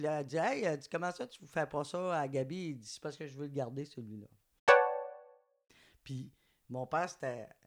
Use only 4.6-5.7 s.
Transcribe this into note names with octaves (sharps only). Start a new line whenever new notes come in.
B4 C#5 D5 F#5 G5 A5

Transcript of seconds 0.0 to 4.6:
là, elle a dit Hey, elle dit, comment ça, tu fais pas ça à Gabi? Il dit C'est parce que je veux le garder, celui-là.